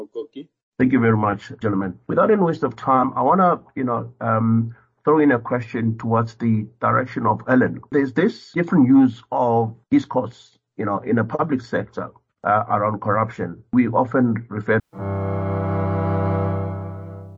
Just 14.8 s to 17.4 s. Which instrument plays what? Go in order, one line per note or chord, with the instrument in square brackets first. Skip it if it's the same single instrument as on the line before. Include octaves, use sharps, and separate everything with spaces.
[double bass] G2 E3